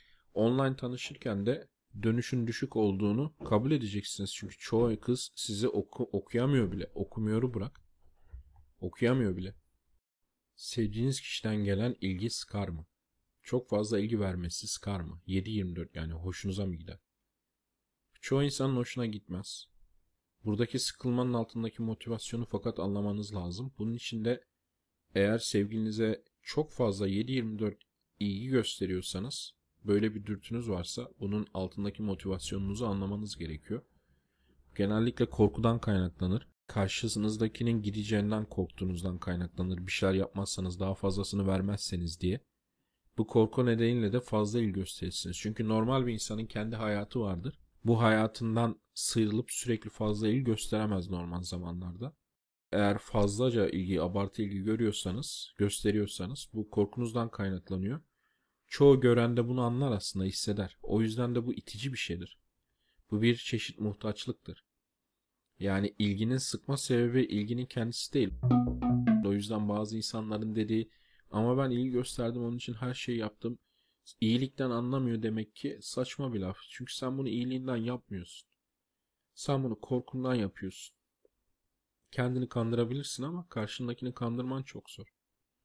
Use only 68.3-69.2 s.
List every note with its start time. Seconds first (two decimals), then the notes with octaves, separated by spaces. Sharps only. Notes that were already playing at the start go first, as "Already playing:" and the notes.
Already playing: B1
68.43 B2
68.51 B3
68.67 B1
68.82 B3
68.89 B2
69.07 A3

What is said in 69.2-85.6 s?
O yüzden bazı insanların dediği ama ben ilgi gösterdim onun için her şeyi yaptım. İyilikten anlamıyor demek ki saçma bir laf. Çünkü sen bunu iyiliğinden yapmıyorsun. Sen bunu korkundan yapıyorsun. Kendini kandırabilirsin ama karşındakini kandırman çok zor.